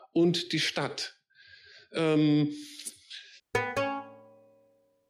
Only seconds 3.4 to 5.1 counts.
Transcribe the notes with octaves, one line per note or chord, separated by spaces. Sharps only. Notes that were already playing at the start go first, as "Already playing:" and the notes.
B3
C#4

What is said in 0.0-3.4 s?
und die Stadt. Ähm,